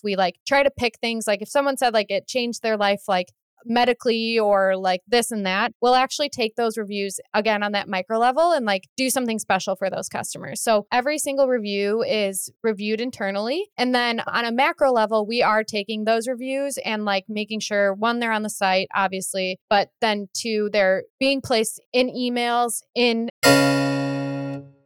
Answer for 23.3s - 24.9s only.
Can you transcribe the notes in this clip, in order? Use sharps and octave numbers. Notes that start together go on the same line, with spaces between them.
C#3 C#4 B4 D#5 F5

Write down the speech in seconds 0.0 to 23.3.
We like try to pick things like if someone said like it changed their life like medically or like this and that, we'll actually take those reviews again on that micro level and like do something special for those customers. So every single review is reviewed internally. And then on a macro level, we are taking those reviews and like making sure one, they're on the site, obviously, but then two, they're being placed in emails, in